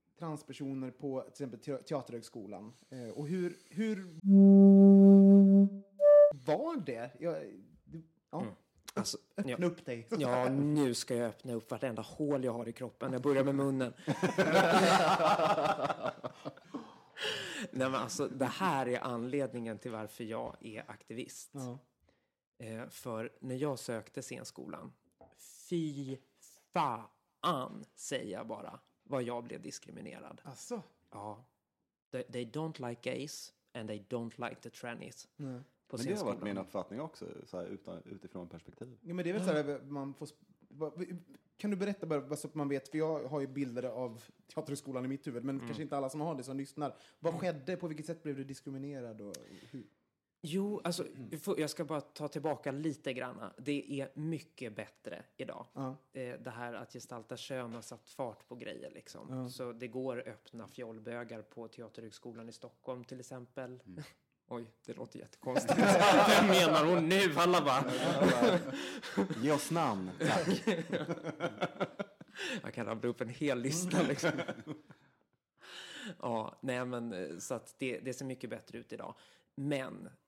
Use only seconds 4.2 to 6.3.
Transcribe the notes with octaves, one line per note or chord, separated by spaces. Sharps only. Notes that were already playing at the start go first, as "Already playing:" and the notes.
G3
D5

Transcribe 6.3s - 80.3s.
var det? Jag, ja. Alltså, Öppna ja. upp dig. Ja, nu ska jag öppna upp vartenda hål jag har i kroppen. Jag börjar med munnen. Nej, men alltså, det här är anledningen till varför jag är aktivist. Ja. Eh, för när jag sökte scenskolan, fy fan, säger jag bara, vad jag blev diskriminerad. Alltså, Ja. They, they don't like gays and they don't like the trannies. På Men det har varit min uppfattning också, så här, utan, utifrån perspektiv. ja, men det är väl så här, man får... Kan du berätta bara så att man vet, för jag har ju bilder av Teaterhögskolan i mitt huvud, men kanske inte alla som har det som lyssnar. Vad skedde? På vilket sätt blev du diskriminerad? Och hur? Jo, alltså, jag ska bara ta tillbaka lite grann. Det är mycket bättre idag. Ja. Eh, Det här att gestalta kön har satt fart på grejer. Liksom. Så det går öppna fjollbögar på Teaterhögskolan i Stockholm till exempel. Oj, det låter jättekonstigt. Vem menar hon nu? Alla bara... Ge oss namn, tack. Jag kan rabbla upp en hel lista liksom. Ja, nej men eh, så att det, det ser mycket bättre ut idag. Men